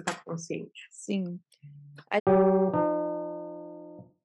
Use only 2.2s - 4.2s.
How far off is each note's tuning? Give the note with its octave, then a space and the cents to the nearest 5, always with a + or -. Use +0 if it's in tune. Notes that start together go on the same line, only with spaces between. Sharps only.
F#3 +40 G4 +0
F3 -10 D#4 -40